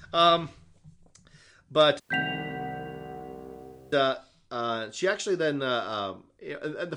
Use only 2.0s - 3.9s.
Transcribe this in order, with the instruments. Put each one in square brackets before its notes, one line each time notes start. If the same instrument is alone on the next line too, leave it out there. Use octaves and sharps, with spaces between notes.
[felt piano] F1 D#3 F#5 [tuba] C2 [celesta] G6 B6 F7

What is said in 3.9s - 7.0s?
uh, uh, she actually then uh, um, the